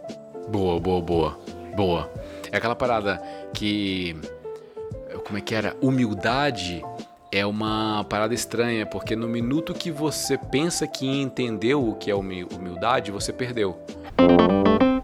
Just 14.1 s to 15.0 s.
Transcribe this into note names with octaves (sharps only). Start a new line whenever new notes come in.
F2 C4
C4
A3
G2 G3
A3
C4